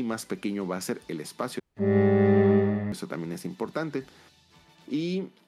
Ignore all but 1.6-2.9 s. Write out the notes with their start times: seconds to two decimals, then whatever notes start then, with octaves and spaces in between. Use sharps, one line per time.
1.81 G#2 G3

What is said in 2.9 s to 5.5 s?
Eso también es importante. Y